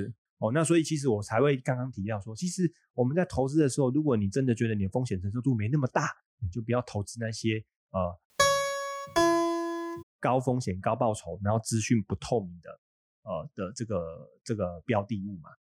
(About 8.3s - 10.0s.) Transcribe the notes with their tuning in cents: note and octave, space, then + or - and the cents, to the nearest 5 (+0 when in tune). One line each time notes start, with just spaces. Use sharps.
C#5 +10
E4 +40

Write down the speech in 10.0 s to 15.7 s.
高风险高报酬，然后资讯不透明的呃的这个这个标的物嘛。